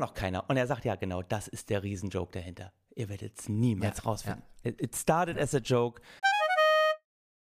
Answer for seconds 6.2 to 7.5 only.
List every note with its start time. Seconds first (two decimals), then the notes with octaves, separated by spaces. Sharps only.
6.24 G5
6.32 G#5
6.40 D#5
6.49 F#5
6.57 D#5